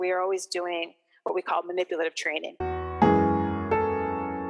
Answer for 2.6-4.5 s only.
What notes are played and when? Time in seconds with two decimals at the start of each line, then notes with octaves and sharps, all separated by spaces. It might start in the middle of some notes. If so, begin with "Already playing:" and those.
Already playing: E2 F#4
3.02 F#2 E3 G#3 G#4
3.71 A4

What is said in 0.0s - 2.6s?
we were always doing what we call manipulative training,